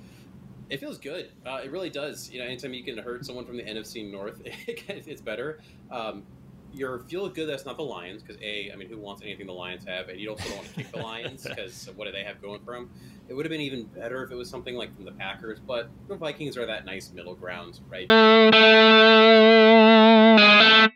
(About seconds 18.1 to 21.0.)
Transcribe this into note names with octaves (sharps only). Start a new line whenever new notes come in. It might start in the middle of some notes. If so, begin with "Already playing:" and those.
Already playing: A3
A3
G#3
A3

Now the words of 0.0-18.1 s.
It feels good. Uh, it really does. You know, anytime you can hurt someone from the NFC North, it's better. Um, you're feel good that's not the Lions because a, I mean, who wants anything the Lions have, and you also don't want to kick the Lions because what do they have going for them? It would have been even better if it was something like from the Packers, but the Vikings are that nice middle ground, right?